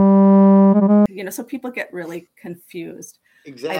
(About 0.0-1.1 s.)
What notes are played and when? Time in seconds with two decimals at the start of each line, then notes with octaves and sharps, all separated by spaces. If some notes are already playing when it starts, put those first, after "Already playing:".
Already playing: G3
0.74 G#3
0.81 G3
0.88 G#3